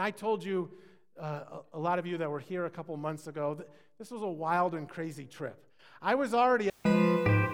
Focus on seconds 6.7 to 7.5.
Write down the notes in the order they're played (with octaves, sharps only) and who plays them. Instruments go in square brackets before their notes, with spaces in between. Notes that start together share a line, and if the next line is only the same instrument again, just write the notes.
[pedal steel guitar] F3 [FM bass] G#3 [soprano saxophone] B4
[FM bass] G#2 [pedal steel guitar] G4 C5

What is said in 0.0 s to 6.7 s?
I told you, uh, a lot of you that were here a couple months ago, this was a wild and crazy trip. I was already